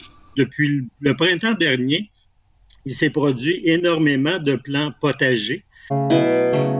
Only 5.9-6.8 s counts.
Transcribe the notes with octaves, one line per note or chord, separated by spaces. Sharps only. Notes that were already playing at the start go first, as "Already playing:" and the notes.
Already playing: C#3 A3
B2 F#3 B3 E4
C#3 F#3 A3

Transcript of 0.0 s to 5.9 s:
Depuis le printemps dernier, il s'est produit énormément de plants potagers